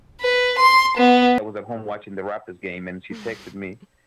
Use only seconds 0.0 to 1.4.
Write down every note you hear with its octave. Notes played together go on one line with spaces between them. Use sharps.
B4
C6
B3